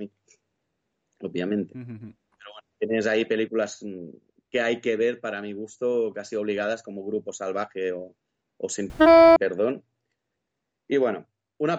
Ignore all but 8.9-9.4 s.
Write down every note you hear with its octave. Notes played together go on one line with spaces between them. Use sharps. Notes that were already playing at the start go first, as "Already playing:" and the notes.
D#4
E4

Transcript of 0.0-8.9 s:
mí, obviamente. Ujú, ujú. Tienes ahí películas mm, que hay que ver para mi gusto, casi obligadas, como Grupo Salvaje o, o Sin